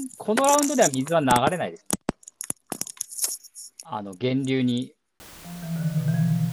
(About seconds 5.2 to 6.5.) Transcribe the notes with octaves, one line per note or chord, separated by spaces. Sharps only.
F3
E3
D3
D#3
B2
E3
F3